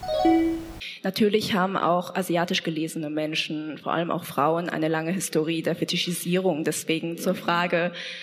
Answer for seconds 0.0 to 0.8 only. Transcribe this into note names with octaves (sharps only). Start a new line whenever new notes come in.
F#5
D#5
C#5
F#5
E4